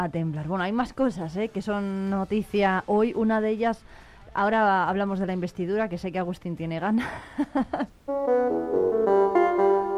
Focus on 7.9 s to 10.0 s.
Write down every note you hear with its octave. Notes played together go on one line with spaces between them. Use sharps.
C#4
B3
E2
F#2
A3
G3
F4
G3